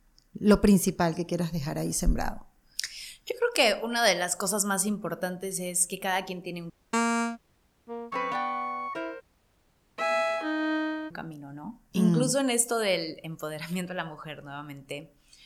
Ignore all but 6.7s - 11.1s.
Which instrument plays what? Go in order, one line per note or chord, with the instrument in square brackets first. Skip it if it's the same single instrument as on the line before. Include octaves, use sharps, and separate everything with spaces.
[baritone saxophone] A#3
[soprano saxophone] A#3
[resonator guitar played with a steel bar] F#2 C4 B4 [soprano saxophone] C#6
[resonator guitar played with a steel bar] B3 D5 G5
[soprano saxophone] E4 [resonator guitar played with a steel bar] A#4 C5
[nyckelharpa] E5 G#5
D#4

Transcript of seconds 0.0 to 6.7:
lo principal que quieras dejar ahí sembrado? Yo creo que una de las cosas más importantes es que cada quien tiene un